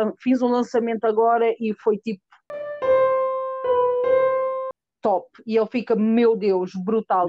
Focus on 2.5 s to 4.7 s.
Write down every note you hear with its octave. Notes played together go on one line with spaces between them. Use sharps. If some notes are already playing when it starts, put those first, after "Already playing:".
Already playing: D5
C5
B4
C5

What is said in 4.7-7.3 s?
top. E ele fica, meu Deus, brutal.